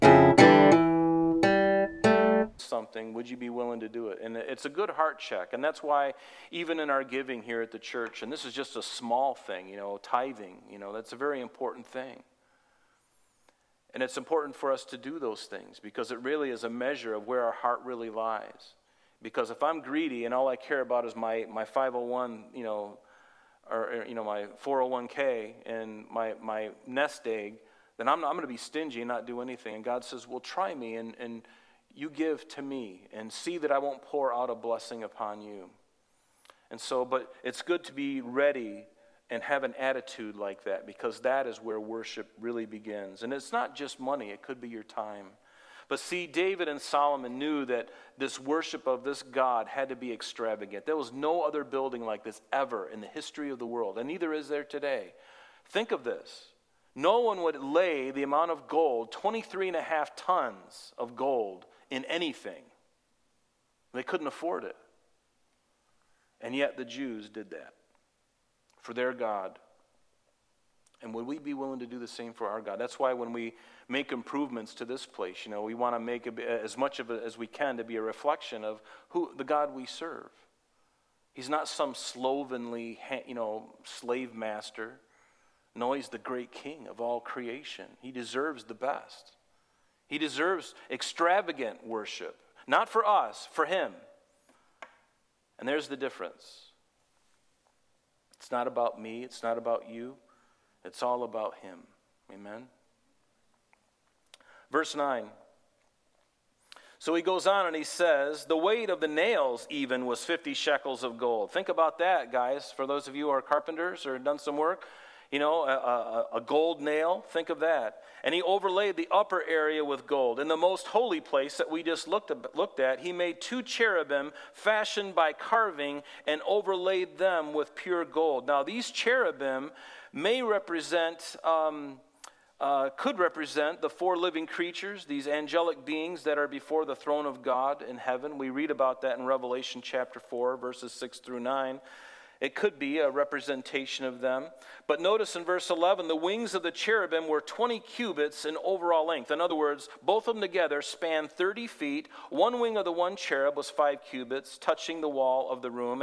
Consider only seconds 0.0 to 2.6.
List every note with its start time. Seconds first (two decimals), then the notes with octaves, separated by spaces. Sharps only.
0.02 F2 C#3 E4
0.38 D3 E3 F#3 G3 D4
0.72 E3
1.43 G3
2.04 G3 A3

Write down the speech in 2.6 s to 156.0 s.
something, would you be willing to do it? And it's a good heart check. And that's why, even in our giving here at the church, and this is just a small thing, you know, tithing, you know, that's a very important thing. And it's important for us to do those things because it really is a measure of where our heart really lies. Because if I'm greedy and all I care about is my, my 501, you know, or, you know, my 401k and my, my nest egg, then I'm, I'm going to be stingy and not do anything. And God says, Well, try me and, and you give to me and see that I won't pour out a blessing upon you. And so, but it's good to be ready and have an attitude like that because that is where worship really begins. And it's not just money, it could be your time. But see, David and Solomon knew that this worship of this God had to be extravagant. There was no other building like this ever in the history of the world, and neither is there today. Think of this No one would lay the amount of gold, 23 and a half tons of gold, in anything. They couldn't afford it. And yet the Jews did that for their God. And would we be willing to do the same for our God? That's why when we make improvements to this place, you know, we want to make as much of it as we can to be a reflection of who the God we serve. He's not some slovenly, you know, slave master. No, he's the great king of all creation. He deserves the best. He deserves extravagant worship, not for us, for him. And there's the difference. It's not about me, it's not about you, it's all about him. Amen. Verse 9. So he goes on and he says, The weight of the nails even was 50 shekels of gold. Think about that, guys, for those of you who are carpenters or done some work. You know, a, a, a, gold nail, think of that. And he overlaid the upper area with gold. In the most holy place that we just looked looked at, he made two cherubim fashioned by carving and overlaid them with pure gold. Now, these cherubim may represent. Um, uh, could represent the four living creatures, these angelic beings that are before the throne of God in heaven. We read about that in Revelation chapter 4, verses 6 through 9. It could be a representation of them. But notice in verse 11, the wings of the cherubim were 20 cubits in overall length. In other words, both of them together span 30 feet. One wing of the one cherub was 5 cubits, touching the wall of the room,